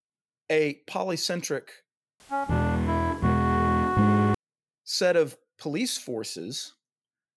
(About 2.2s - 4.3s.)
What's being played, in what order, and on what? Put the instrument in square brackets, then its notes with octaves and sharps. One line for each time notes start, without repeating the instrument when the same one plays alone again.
[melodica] C#4
[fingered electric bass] E2 B2 G#3 [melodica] D4
[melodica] E4
[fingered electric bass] E2 B2 G#3 [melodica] F#4
[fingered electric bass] G#2 G#3 D4